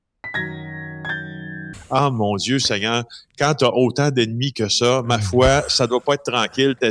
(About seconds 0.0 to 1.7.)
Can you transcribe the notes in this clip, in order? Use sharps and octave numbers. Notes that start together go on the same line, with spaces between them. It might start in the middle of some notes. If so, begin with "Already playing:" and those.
B6
F#2 D#3 F#3 G#6 A#6
G#6
G6 A6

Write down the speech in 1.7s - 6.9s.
Ah, mon Dieu, Seigneur, quand tu as autant d'ennemis que ça, ma foi, ça doit pas être tranquille, ta